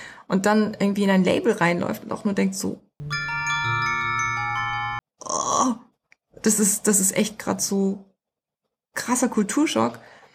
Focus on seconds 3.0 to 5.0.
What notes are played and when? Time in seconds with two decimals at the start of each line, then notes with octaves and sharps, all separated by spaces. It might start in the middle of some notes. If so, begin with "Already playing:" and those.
Already playing: D3
3.11 D6 F6 A6 D7
3.28 A#5
3.47 D6 F6 A6 D7
3.64 A#2 E6
3.82 A6 C#7
4.01 E6
4.18 A6 C#7
4.37 G#5
4.56 C6 E6 A6
4.73 G#5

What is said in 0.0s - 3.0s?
und dann irgendwie in ein Label reinläuft und auch nur denkt so,